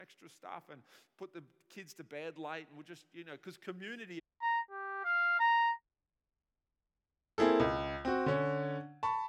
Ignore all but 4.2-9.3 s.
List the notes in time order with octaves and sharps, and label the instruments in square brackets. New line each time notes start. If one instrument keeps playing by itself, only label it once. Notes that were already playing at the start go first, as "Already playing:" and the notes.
[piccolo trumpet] A#5
G4
F5
A#5
[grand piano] A#3 C4 E4 G#4 A4
C#2
C4 F#4
D3 C#4
A5 B5 C#6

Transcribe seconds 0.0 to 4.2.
extra stuff and put the kids to bed late. And we'll just, you know, because community